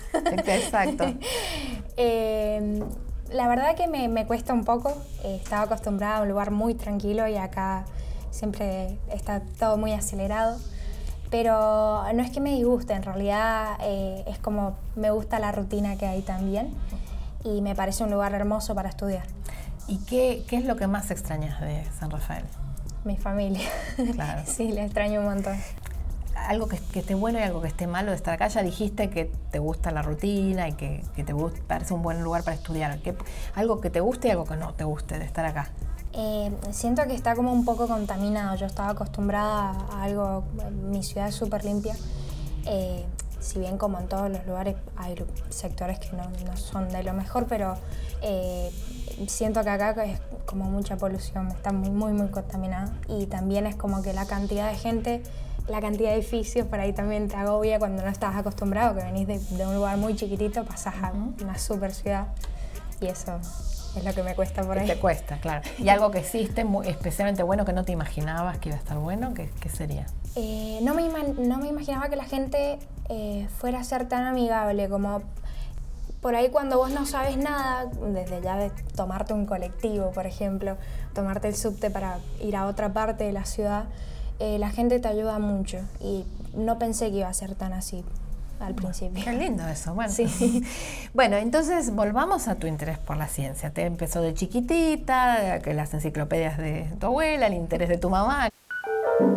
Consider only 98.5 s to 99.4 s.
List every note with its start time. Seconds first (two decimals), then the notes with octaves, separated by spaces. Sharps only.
98.71 F#6
98.84 A4 G5
99.03 A#4 C5 D5 E5
99.20 G3 B3 C#4 D4 G#4 B4